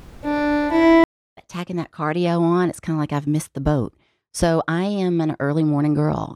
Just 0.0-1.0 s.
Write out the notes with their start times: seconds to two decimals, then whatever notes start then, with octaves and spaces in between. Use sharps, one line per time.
0.24 D4
0.71 E4